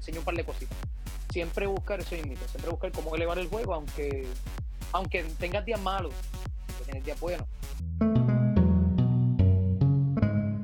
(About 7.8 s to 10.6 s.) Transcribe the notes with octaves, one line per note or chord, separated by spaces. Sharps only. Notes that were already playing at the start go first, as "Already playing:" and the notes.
Already playing: E2
A3
B2
G#3
E2 F#3
B2
F#2
C#3
A3
G#2 G#3